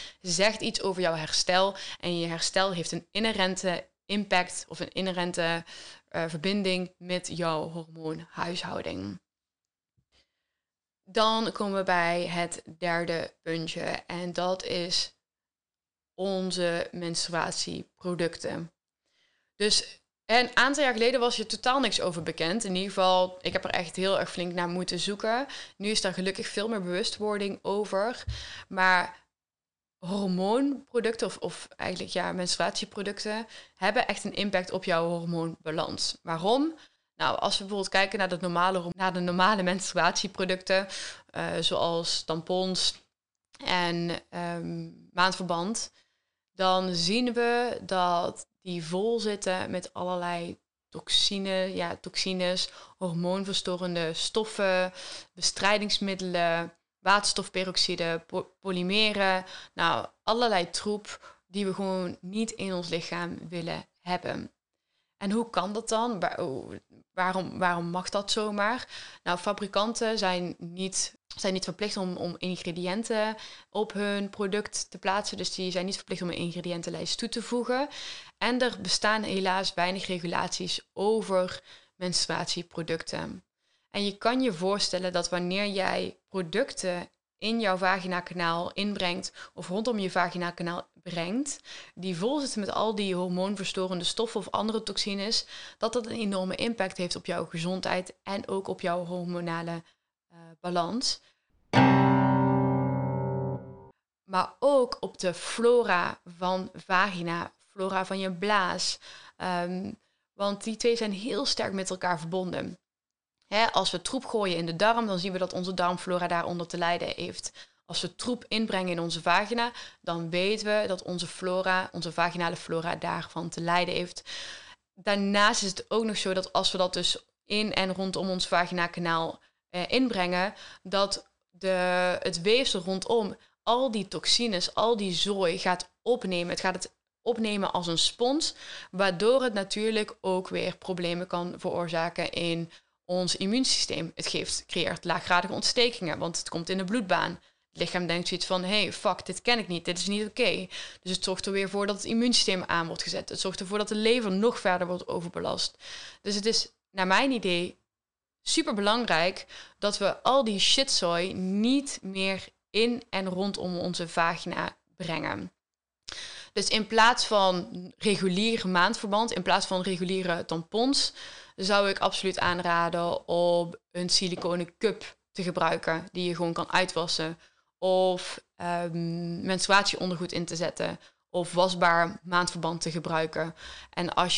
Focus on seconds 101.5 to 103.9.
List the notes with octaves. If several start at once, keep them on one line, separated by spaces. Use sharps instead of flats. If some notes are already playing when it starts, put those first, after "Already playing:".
F#2 C3 G3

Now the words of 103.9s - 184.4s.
Maar ook op de flora van vagina, flora van je blaas. Um, want die twee zijn heel sterk met elkaar verbonden. Hè, als we troep gooien in de darm, dan zien we dat onze darmflora daaronder te lijden heeft. Als we troep inbrengen in onze vagina, dan weten we dat onze flora, onze vaginale flora daarvan te lijden heeft. Daarnaast is het ook nog zo dat als we dat dus in en rondom ons vaginakanaal eh, inbrengen, dat de, het weefsel rondom al die toxines, al die zooi gaat opnemen. Het gaat het opnemen als een spons, waardoor het natuurlijk ook weer problemen kan veroorzaken in ons immuunsysteem. Het geeft, creëert laaggradige ontstekingen, want het komt in de bloedbaan. Het lichaam denkt zoiets van, hey, fuck, dit ken ik niet, dit is niet oké. Dus het zorgt er weer voor dat het immuunsysteem aan wordt gezet. Het zorgt ervoor dat de lever nog verder wordt overbelast. Dus het is, naar mijn idee, super belangrijk dat we al die shitzooi niet meer in en rondom onze vagina brengen. Dus in plaats van reguliere maandverband, in plaats van reguliere tampons, zou ik absoluut aanraden om een siliconen cup te gebruiken die je gewoon kan uitwassen. Of um, menstruatieondergoed in te zetten. Of wasbaar maandverband te gebruiken. En als